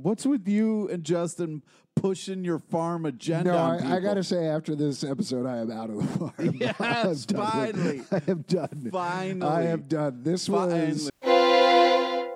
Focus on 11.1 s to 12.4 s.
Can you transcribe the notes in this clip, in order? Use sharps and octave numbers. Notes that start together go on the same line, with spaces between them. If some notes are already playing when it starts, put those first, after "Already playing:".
C4 F4 B4 F5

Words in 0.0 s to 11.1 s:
What's with you and Justin pushing your farm agenda? No, I, I got to say, after this episode, I am out of the farm. Yes, finally. I am done. Finally. I am done. This was.